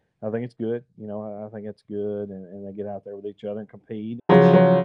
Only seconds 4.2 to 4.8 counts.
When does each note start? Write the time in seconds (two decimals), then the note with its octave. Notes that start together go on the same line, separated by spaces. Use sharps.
4.29 C#3 F3 F#3
4.53 F#3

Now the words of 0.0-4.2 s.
I think it's good. You know, I think it's good. And, and they get out there with each other and compete.